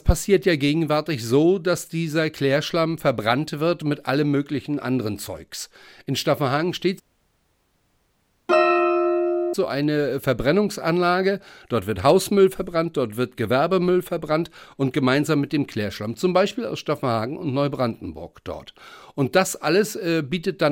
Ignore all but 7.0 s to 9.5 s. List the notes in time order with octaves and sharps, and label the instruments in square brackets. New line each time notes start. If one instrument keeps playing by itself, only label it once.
[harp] F4 D#5 E6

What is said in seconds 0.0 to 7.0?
passiert ja gegenwärtig so, dass dieser Klärschlamm verbrannt wird mit allem möglichen anderen Zeugs. In Staffenhagen steht